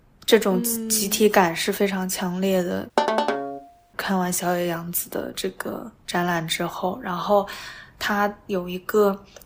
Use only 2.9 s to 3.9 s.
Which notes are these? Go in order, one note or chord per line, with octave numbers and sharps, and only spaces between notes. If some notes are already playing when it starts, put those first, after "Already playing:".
D4
A3
D4
C#3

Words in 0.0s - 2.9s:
这种集体感是非常强烈的。